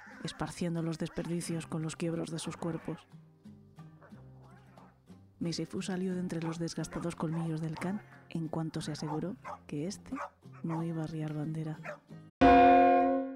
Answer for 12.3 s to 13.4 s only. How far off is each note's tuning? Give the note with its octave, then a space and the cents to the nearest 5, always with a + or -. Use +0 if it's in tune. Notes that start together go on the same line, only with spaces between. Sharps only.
C4 +40 F4 +25 B4 -5